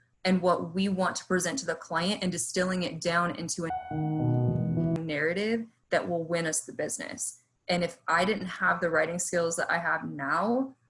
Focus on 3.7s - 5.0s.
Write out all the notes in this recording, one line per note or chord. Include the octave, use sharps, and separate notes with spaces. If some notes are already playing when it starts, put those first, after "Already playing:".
Already playing: F#5
D#3
B2
E2
E3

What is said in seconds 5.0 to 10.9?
narrative that will win us the business. And if I didn't have the writing skills that I have now,